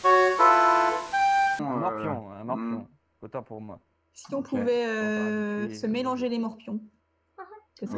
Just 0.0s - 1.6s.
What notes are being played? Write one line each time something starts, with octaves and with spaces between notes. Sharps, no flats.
F#4 C#5
E4 F4 A4 B4
G5